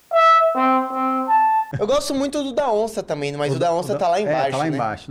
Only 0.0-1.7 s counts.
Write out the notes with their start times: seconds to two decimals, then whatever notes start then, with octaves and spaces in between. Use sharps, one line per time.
0.13 E5
0.55 C4
0.92 C4
1.28 A5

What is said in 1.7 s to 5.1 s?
Eu gosto muito do da onça também, mas o, da onça tá lá embaixo. É, tá lá né? embaixo.